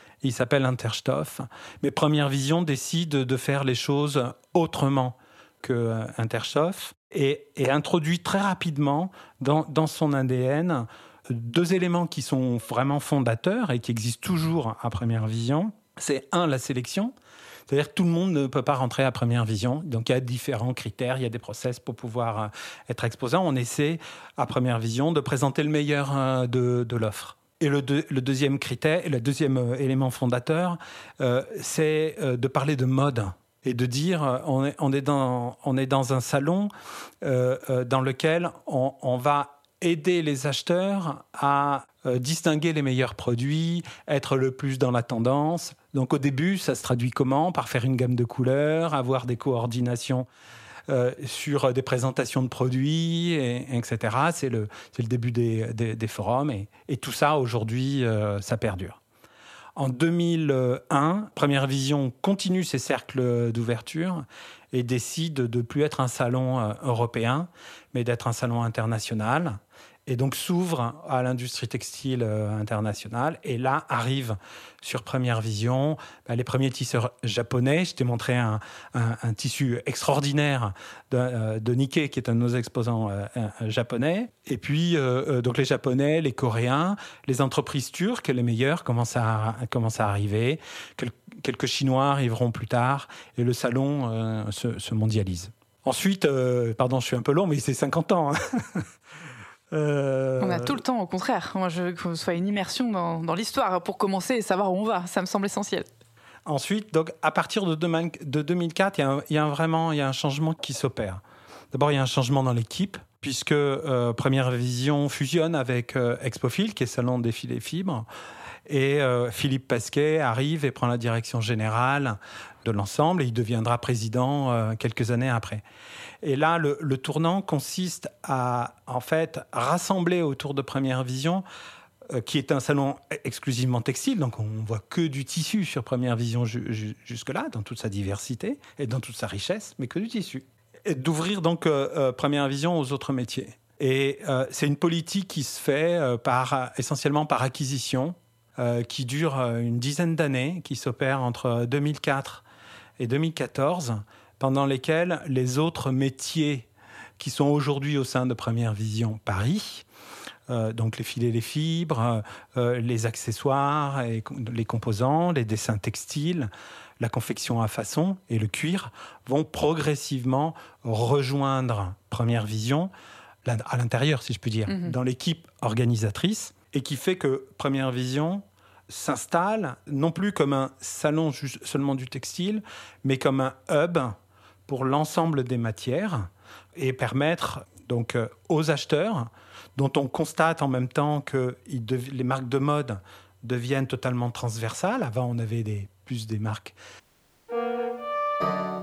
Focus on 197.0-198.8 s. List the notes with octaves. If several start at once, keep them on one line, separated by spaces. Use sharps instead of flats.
A#3 B3
D5
F#2 D3 D#5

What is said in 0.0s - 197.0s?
Il s'appelle Interstoff. Mais Première Vision décide de faire les choses autrement que euh, Interstoff et, et introduit très rapidement dans, dans son ADN deux éléments qui sont vraiment fondateurs et qui existent toujours à Première Vision. C'est un, la sélection. C'est-à-dire que tout le monde ne peut pas rentrer à première vision. Donc il y a différents critères, il y a des process pour pouvoir euh, être exposant. On essaie à première vision de présenter le meilleur euh, de, l'offre. Et le, deuxième critère, le deuxième euh, élément fondateur, c'est de parler de mode et de dire on est, on est, dans, on est dans un salon dans lequel on, va aider les acheteurs à distinguer les meilleurs produits, être le plus dans la tendance. Donc au début, ça se traduit comment? Par faire une gamme de couleurs, avoir des coordinations euh, sur des présentations de produits, etc. C'est le, le début des, des, forums et, et, tout ça, aujourd'hui, euh, ça perdure. En 2001, Première Vision continue ses cercles d'ouverture et décide de ne plus être un salon européen, mais d'être un salon international et donc s'ouvre à l'industrie textile euh, internationale. Et là arrivent sur Première Vision bah, les premiers tisseurs japonais. Je t'ai montré un, tissu extraordinaire de, euh, de, Nikkei, qui est un de nos exposants euh, japonais. Et puis donc les Japonais, les Coréens, les entreprises turques, les meilleures commencent à, commencent à arriver. quelques Chinois arriveront plus tard et le salon se, se, mondialise. Ensuite, pardon, je suis un peu long, mais c'est 50 ans. Euh, on a tout le temps, au contraire. Moi, je veux que ce soit une immersion dans, l'histoire pour commencer et savoir où on va. Ça me semble essentiel. Ensuite, donc, à partir de, 2004, il y, a vraiment il y a un changement qui s'opère. D'abord, il y a un changement dans l'équipe, puisque euh, Première Vision fusionne avec euh, Expofil, qui est salon des filets Et Philippe Pasquet arrive et prend la direction générale de l'ensemble et il deviendra président quelques années après. Et là, le, tournant consiste à, en fait, rassembler autour de Première Vision euh, qui est un salon exclusivement textile, donc on voit que du tissu sur Première Vision jusque-là, dans toute sa diversité et dans toute sa richesse, mais que du tissu. D'ouvrir donc euh, euh, Première Vision aux autres métiers. Et c'est une politique qui se fait par, essentiellement par acquisition, qui dure une dizaine d'années, qui s'opère entre 2004 et 2014 pendant lesquels les autres métiers qui sont aujourd'hui au sein de Première Vision Paris, euh, donc les filets, les fibres, euh, les accessoires, et les composants, les dessins textiles, la confection à façon et le cuir vont progressivement rejoindre Première Vision à l'intérieur, si je puis dire, mhm. dans l'équipe organisatrice, et qui fait que Première Vision s'installe non plus comme un salon seulement du textile, mais comme un hub pour l'ensemble des matières et permettre donc euh, aux acheteurs, dont on constate en même temps que les marques de mode deviennent totalement transversales. Avant, on avait plus des marques